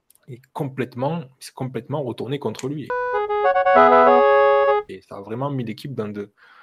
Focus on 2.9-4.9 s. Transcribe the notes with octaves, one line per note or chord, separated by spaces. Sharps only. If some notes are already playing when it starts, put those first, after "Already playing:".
Already playing: B4
G#4
G#4
C#5 F#5
C#5 F#5
C#5 F#5
B3 G#4 B4 E5
B4 E5
G#4 C#5
G#4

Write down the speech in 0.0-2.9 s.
et complètement, complètement retourné contre lui.